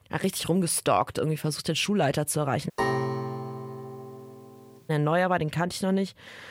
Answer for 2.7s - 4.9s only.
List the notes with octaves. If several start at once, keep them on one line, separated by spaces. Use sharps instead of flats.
A2 C3 A#5